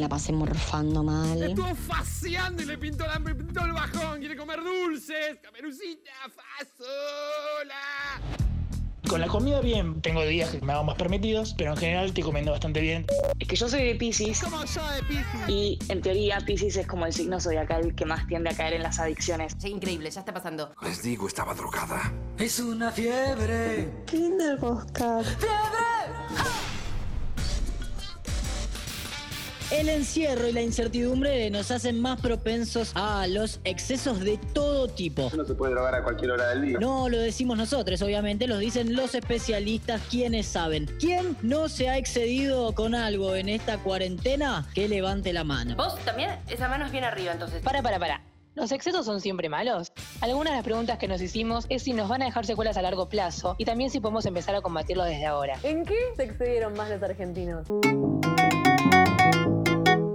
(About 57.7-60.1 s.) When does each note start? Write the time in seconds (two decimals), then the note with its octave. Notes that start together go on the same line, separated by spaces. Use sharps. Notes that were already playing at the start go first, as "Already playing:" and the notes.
Already playing: G#3
57.83 C#3 A4
58.03 G#1
58.23 E3 F4
58.38 F#4
58.43 G#1
58.51 F4
58.65 C#3 F#4
58.78 F4
58.85 F#2
58.92 F#4
59.05 A1 F4
59.19 F#4
59.25 E3
59.32 F4
59.46 A1
59.66 E3 F4
59.86 G#3 F#4